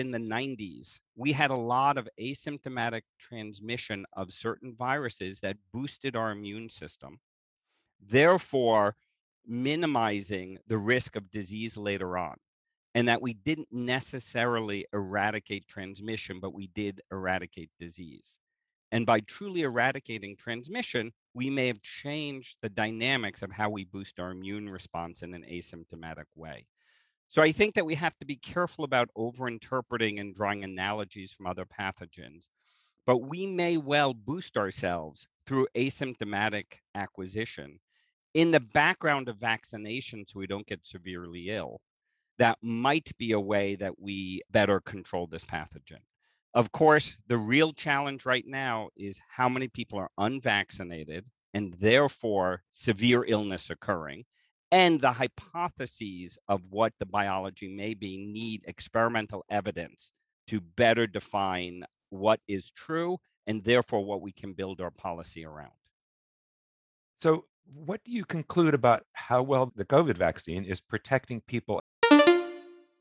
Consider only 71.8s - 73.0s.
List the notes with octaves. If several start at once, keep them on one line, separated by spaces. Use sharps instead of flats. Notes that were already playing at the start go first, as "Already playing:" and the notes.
A#4
D4
D5
F4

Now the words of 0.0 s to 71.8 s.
in the 90s we had a lot of asymptomatic transmission of certain viruses that boosted our immune system, therefore minimizing the risk of disease later on. And that we didn't necessarily eradicate transmission, but we did eradicate disease. And by truly eradicating transmission, we may have changed the dynamics of how we boost our immune response in an asymptomatic way. So I think that we have to be careful about overinterpreting and drawing analogies from other pathogens. But we may well boost ourselves through asymptomatic acquisition in the background of vaccination so we don't get severely ill. That might be a way that we better control this pathogen. Of course, the real challenge right now is how many people are unvaccinated and therefore severe illness occurring and the hypotheses of what the biology may be need experimental evidence to better define what is true and therefore what we can build our policy around. So, what do you conclude about how well the COVID vaccine is protecting people